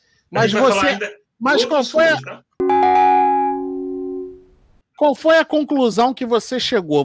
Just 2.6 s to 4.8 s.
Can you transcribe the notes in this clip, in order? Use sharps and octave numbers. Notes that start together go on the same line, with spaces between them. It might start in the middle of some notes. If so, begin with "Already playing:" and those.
Already playing: C#4 F#4
G#5
F#5
G#5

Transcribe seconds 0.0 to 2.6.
Mas você. Mas qual foi, a, tá?